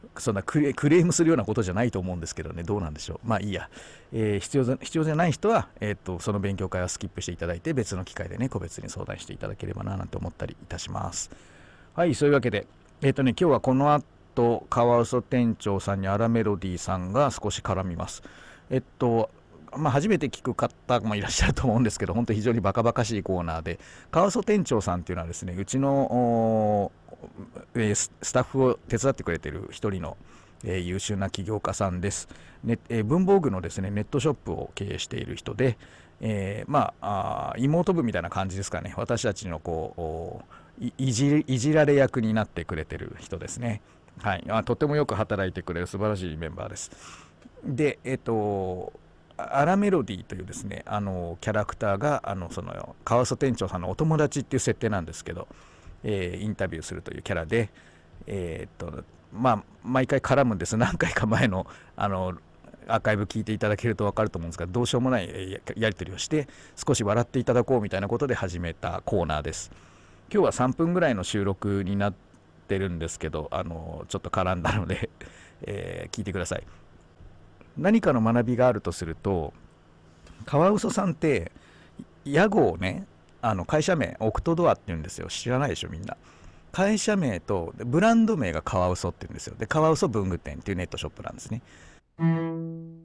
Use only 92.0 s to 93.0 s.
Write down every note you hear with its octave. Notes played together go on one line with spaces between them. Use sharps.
E3